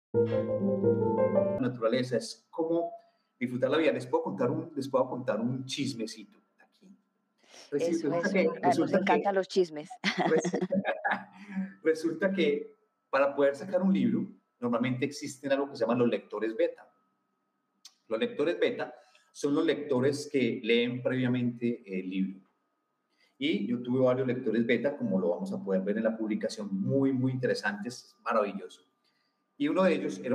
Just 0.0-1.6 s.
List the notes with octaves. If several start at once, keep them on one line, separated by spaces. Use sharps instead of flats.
A2 A#4
C5
A2
C5
G3
C5
A2 A#4
A4
A2
C5
G3
D5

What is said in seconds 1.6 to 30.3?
naturaleza, es como disfrutar la vida. Les puedo contar un, les puedo contar un chismecito aquí. Eso, nos encantan los chismes. resulta que para poder sacar un libro, normalmente existen algo que se llaman los lectores beta. Los lectores beta son los lectores que leen previamente el libro. Y yo tuve varios lectores beta, como lo vamos a poder ver en la publicación, muy, muy interesantes, maravilloso. Y uno de ellos era